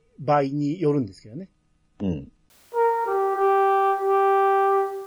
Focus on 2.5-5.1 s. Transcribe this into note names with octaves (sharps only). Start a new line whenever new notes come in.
A#4
G4
G4
G4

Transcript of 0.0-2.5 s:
場合によるんですけどね。うん。